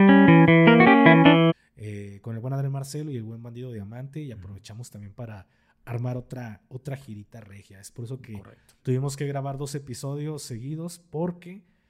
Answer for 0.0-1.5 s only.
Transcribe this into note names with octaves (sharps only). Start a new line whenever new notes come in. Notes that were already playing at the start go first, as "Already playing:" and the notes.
Already playing: G3
C#4
E3
E3
A#3 A#4
F#4
C#4 G4
E3 E4
E3 D4